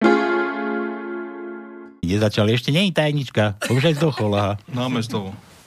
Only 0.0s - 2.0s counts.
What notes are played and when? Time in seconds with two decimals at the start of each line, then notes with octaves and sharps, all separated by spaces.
0.01 A3 C#4 F4 G#4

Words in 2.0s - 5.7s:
ani nezačali, ešte nie je tajnička, už aj zdochol, aha. Námestovo.